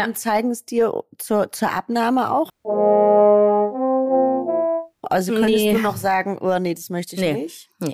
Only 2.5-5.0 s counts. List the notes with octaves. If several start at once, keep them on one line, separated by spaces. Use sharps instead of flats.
A#2 F3 G#3
C4
A#2 F3 C4
E4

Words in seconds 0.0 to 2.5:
und zeigen es dir zur, zur Abnahme auch?